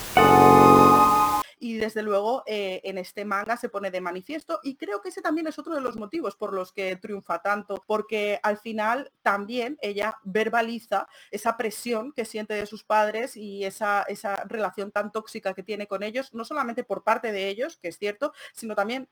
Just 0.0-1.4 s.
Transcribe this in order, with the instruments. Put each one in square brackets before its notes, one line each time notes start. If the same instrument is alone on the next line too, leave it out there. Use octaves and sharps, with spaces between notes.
[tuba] F#1 [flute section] D4 G#5 C6 [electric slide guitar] A4 F#5 [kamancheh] D#6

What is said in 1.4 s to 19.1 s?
y desde luego eh, en este manga se pone de manifiesto y creo que ese también es otro de los motivos por los que triunfa tanto, porque al final también ella verbaliza esa presión que siente de sus padres y esa, esa relación tan tóxica que tiene con ellos, no solamente por parte de ellos, que es cierto, sino también